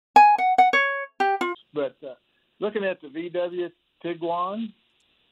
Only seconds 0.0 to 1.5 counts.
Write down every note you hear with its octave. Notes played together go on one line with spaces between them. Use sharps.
G#5
F#5
F#5
C#5
G4
F4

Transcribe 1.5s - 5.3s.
But uh, looking at the VW Tiguan,